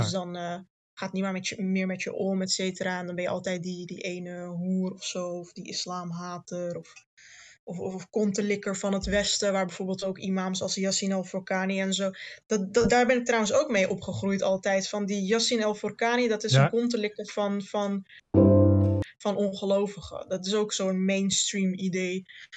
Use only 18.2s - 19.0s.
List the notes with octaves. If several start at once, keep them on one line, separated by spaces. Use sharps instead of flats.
G2 E4 C5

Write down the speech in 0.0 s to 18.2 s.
Dus dan eh, gaat niemand met je, meer met je om, et cetera. En dan ben je altijd die, die ene hoer of zo, of die islamhater, of, of, of, kontelikker van het Westen, waar bijvoorbeeld ook imams als Yassin el-Forkani en zo. Dat, dat, daar ben ik trouwens ook mee opgegroeid altijd. Van die Yassin el-Forkani, dat is Ja. een kontelikker van, van,